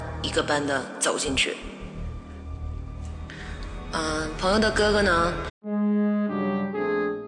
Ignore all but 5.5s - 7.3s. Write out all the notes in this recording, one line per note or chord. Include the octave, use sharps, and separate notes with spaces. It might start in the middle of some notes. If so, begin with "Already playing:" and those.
G#3
G2 C#3 F#3 G3 D4 G4
A#1 A3 C4 D4 G#4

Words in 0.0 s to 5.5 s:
一个班的走进去。嗯，朋友的哥哥呢，